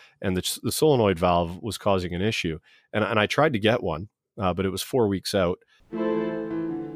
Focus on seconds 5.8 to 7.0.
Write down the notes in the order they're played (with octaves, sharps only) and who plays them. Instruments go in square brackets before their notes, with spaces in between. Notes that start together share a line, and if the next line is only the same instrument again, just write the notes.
[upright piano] F3 [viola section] A3 E4 A4 C5
[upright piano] E3
F3
E3
D3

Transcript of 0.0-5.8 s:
and the, the solenoid valve was causing an issue. And, and I tried to get one, uh, but it was four weeks out.